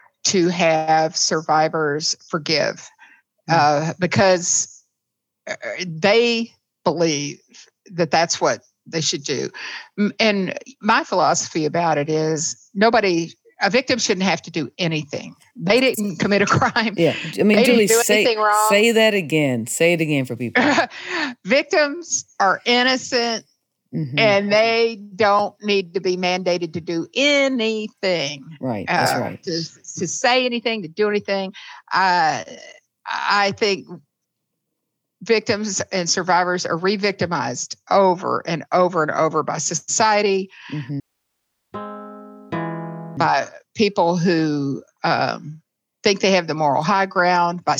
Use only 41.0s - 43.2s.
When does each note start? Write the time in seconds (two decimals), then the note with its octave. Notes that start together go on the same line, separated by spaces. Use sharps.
41.74 G#3 C4
42.52 E3 G#3 F4 D5